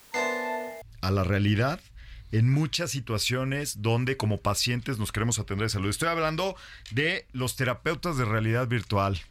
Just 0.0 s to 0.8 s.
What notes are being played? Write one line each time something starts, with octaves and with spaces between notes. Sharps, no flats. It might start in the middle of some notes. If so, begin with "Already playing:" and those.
B3 D4 A#4 C5 E5 G#5 A5 C7